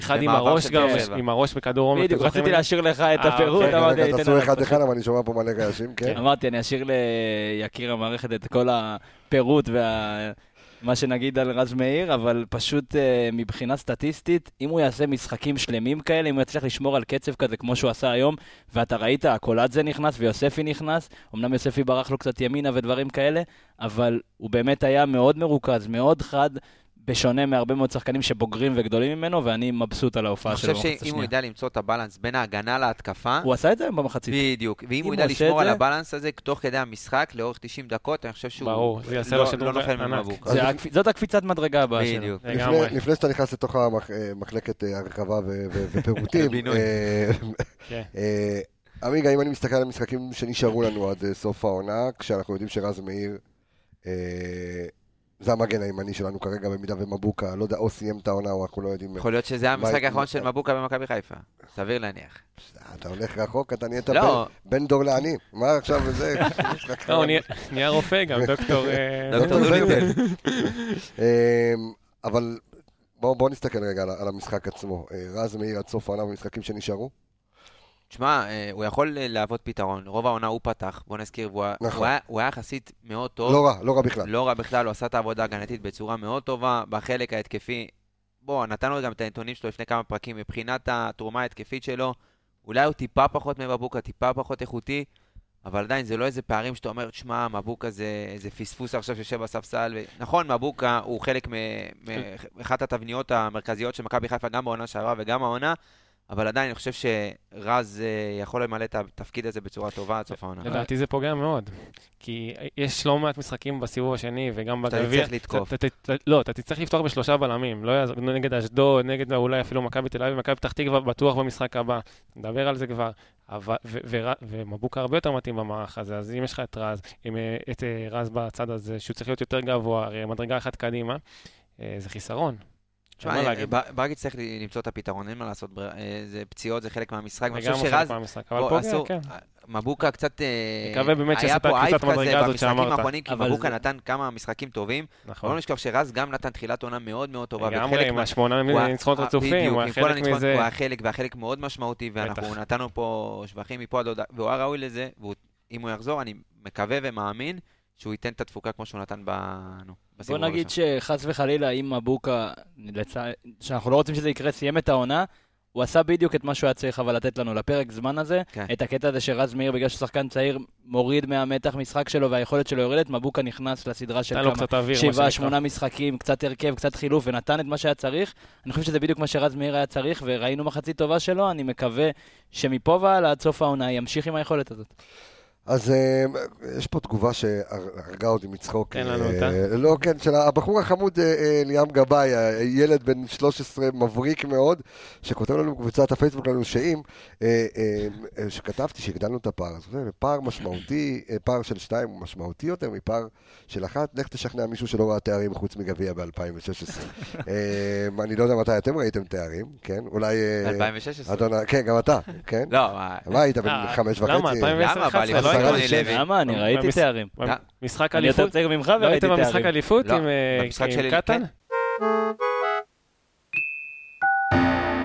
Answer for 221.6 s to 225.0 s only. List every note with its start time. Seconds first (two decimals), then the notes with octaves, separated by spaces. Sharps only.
221.72 A#4 C5
222.00 A3 G#4
222.41 G#4 B4 C#6
222.62 G#4 E5 F#5
223.53 D#7 E7
224.22 G5 F#6
224.51 A#1 F2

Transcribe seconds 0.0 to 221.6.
אחד עם הראש גם. עם הראש בכדור עומק. בדיוק? רציתי להשאיר לך את אה, הפירוט, אוקיי, תעשו אחד. אחד, אבל אני שומע פה מלא רעשים, כן. אמרתי, אני אשאיר ליקיר המערכת את כל הפירוט וה... מה שנגיד על רז מאיר, אבל פשוט אה, מבחינה סטטיסטית, אם הוא יעשה משחקים שלמים כאלה, אם הוא יצליח לשמור על קצב כזה כמו שהוא עשה היום, ואתה ראית, הקולאדזה נכנס ויוספי נכנס, אמנם יוספי ברח לו קצת ימינה ודברים כאלה, אבל הוא באמת היה מאוד מרוכז, מאוד חד, בשונה מהרבה מאוד שחקנים שבוגרים וגדולים ממנו, ואני מבסוט על ההופעה אני שלו חושב במחצית שאם הוא. ידע למצוא את הבלנס בין ההגנה להתקפה, הוא עשה את זה היום במחצית. בדיוק, ואם הוא הוא ידע לשמור על הבלנס הזה תוך כדי המשחק, לאורך 90 דקות, אני חושב שהוא ברור, זה יעשה לא- לו שדרוג לא נופל ממנו ענק. מבוק. זה הקפ- זאת הקפיצת מדרגה הבאה שלו. בדיוק. לפני- לפני שאתה נכנס לתוך המחלקת הרחבה ו- ו- ופירוטים, בינוי. אה, כן. אה, עמיגה, אם אני מסתכל על המשחקים שנשארו לנו עד אה, סוף העונה, כשאנחנו יודעים שרז מאיר אה, זה המגן הימני שלנו כרגע, במידה ומבוקה, לא יודע, או סיים את העונה, או אנחנו לא יודעים. יכול להיות שזה המשחק האחרון של מבוקה במכבי חיפה. סביר להניח. אתה הולך רחוק, אתה נהיית לא. בן- דור לעני. מה עכשיו זה? לא, הוא נהיה- רופא גם, דוקטור... אה, דוקטור דוליטל. אמ, אבל בואו בוא נסתכל רגע על, על המשחק עצמו. אה, רז מאיר עד סוף העונה במשחקים שנשארו. תשמע, אה, הוא יכול אה, להוות פתרון. רוב העונה הוא פתח, בוא נזכיר, והוא נכון. הוא היה- הוא היה יחסית מאוד טוב. לא רע, לא רע בכלל. לא רע בכלל, הוא עשה את העבודה ההגנתית בצורה מאוד טובה. בחלק ההתקפי, בוא, נתנו גם את הנתונים שלו לפני כמה פרקים. מבחינת התרומה ההתקפית שלו, אולי הוא טיפה פחות מבבוקה, טיפה פחות איכותי, אבל עדיין זה לא איזה פערים שאתה אומר, שמע, מבוקה זה איזה פספוס עכשיו שיושב בספסל. ו... נכון, מבוקה הוא חלק מאחת התבניות המרכזיות של מכבי חיפה, גם בעונה שעברה וגם העונה, אבל עדיין אני חושב שרז אה, יכול למלא את התפקיד הזה בצורה טובה עד סוף העונה. לדעתי זה פוגע מאוד. כי יש לא מעט משחקים בסיבוב השני וגם אתה בגביע. צריך לתקוף. אתה- אתה- אתה- לא, אתה תצטרך לפתוח בשלושה בלמים. לא יעזור, נגד אשדוד, נגד אולי אפילו מכבי תל אביב, מכבי פתח תקווה בטוח במשחק הבא. נדבר על זה כבר. ומבוקה הרבה יותר מתאים במערך הזה, אז אם יש לך את רז, אה, את אה, רז בצד הזה, שהוא צריך להיות יותר גבוה, מדרגה אחת קדימה, זה חיסרון. תשמע. ב- ברק יצטרך למצוא את הפתרון, אין מה לעשות, בר- אה, זה פציעות, זה חלק מהמשחק. לגמרי שרז, חלק מהמשחק, אבל אסור- כן. מבוקה קצת... אה, נקווה באמת היה שיעשה את פה הקפיצת אייפ כזה מדרגה הזאת במשחקים שאמרת. האחרונים, כי מבוקה זה- נתן כמה משחקים טובים. נכון. לא נשכח שרז גם נתן תחילת עונה מאוד מאוד טובה. לגמרי, עם השמונה היה- ניצחונות אה, רצופים, הוא היה כל חלק מזה. הוא היה חלק, והחלק מאוד משמעותי, ואנחנו. נתנו פה שבחים מפה עד הודעה, והוא היה ראוי לזה, ואם הוא יחזור, אני מקווה ומאמין שהוא ייתן את התפוקה כמו שהוא נתן ב... בוא נגיד הראשון. שחס וחלילה, אם מבוקה, לצ... שאנחנו לא רוצים שזה יקרה, סיים את העונה, הוא עשה בדיוק את מה שהוא היה צריך אבל לתת לנו לפרק זמן הזה. כן. את הקטע הזה שרז מאיר, בגלל שהוא שחקן צעיר, מוריד מהמתח משחק שלו והיכולת שלו יורדת, מבוקה נכנס לסדרה של כמה, קצת אוויר, שבעה. שמונה משחקים, קצת הרכב, קצת חילוף, ונתן את מה שהיה צריך. אני חושב שזה בדיוק מה שרז מאיר היה צריך, וראינו מחצית טובה שלו, אני מקווה שמפה והלאה עד סוף העונה ימשיך עם היכולת הזאת. אז אה, יש פה תגובה שהרגה אותי מצחוק. לנו אה, אותה. לא, כן, של הבחור החמוד אה, ליאם גבאי, ילד בן 13 מבריק מאוד, שכותב לנו בקבוצת הפייסבוק לנו שאם, שכתבתי שהגדלנו את הפער, אז אומר, פער משמעותי, פער של שתיים הוא משמעותי יותר מפער של אחת, לך תשכנע מישהו שלא ראה תארים חוץ מגביע ב-2016. אה, אני לא יודע מתי אתם ראיתם תארים, כן? אולי... אה, 2016. אדון, כן, גם אתה, כן? לא, מה- מה היית בן אה, חמש וחצי? למה? 2010, למה? בא לי 11, לא לשבע. לוי. למה? אני ראיתי במש- תארים. משחק אני יותר אליפות? צעיר ממך לא היית וראיתי במשחק תארים. אליפות לא, עם אה, קטן?